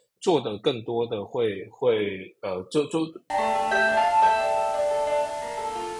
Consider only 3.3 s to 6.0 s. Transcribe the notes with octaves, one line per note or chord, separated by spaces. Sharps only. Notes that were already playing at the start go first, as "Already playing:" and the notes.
Already playing: D4 G5 A#5
A3
A3
G4 E5 G5
D4
F5 A5
A3
A4 E5 G5
D4
A4
D4
A4
D4
D4
A#3
A4
F4